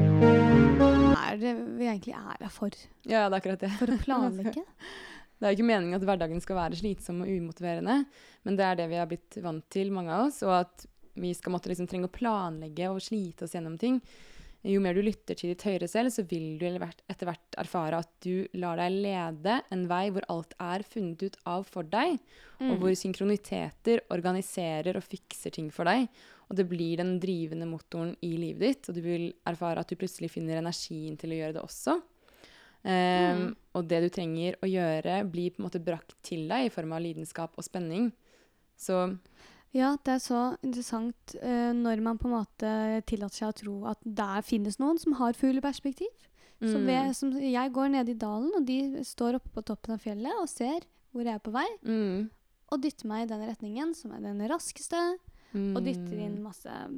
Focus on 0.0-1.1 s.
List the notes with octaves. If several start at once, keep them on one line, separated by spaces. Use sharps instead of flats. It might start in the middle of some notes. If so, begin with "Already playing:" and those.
Already playing: G#2 D#3
A#3 A#4
D#2 C#3
C#4 C#5